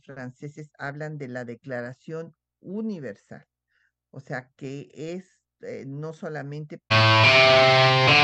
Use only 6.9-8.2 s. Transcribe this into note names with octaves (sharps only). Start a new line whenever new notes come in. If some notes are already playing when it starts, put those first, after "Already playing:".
Already playing: A2
C3
D3